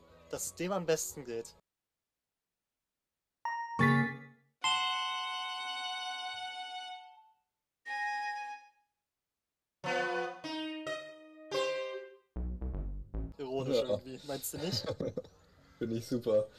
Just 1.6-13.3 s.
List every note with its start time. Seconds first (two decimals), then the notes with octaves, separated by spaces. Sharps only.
3.45 A#5
3.79 C#3 A#3 G#4 C#6 A6 B6
4.64 F#5 A5 C6 E7 G7
7.86 G#5 A#6
9.84 F3 B3
10.44 D#4
10.87 D#5
11.51 G4 C5
12.36 B1
12.61 C2
12.74 G1
13.14 A1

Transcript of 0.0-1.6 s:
dass es dem am besten geht.